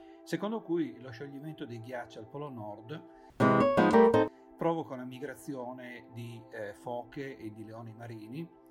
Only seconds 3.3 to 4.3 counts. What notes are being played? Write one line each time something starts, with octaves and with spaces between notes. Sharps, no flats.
C3 E3 G#3
C#5
F3 G#3 B3 D#4
G3 A3 G4 A#4 D5
C4 D#4 A4 C5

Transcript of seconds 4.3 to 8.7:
provoca una migrazione di eh, foche e di leoni marini